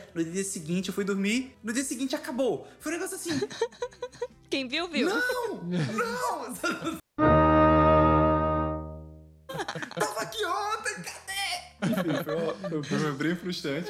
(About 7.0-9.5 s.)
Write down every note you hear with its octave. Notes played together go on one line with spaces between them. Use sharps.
D#2 D#4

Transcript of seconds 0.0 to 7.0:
No dia seguinte eu fui dormir, no dia seguinte acabou. Foi um negócio assim. Quem viu, viu. Não! Não!